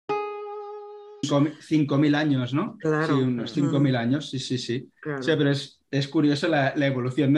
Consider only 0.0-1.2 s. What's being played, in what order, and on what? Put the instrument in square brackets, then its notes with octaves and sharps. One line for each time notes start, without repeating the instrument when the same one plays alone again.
[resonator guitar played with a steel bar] G#4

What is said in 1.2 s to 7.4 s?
cinco- 5.000 años, ¿no? Claro. Sí, unos 5.000 años, sí, sí, sí. Claro. O sea, pero es, es curioso la, la evolución.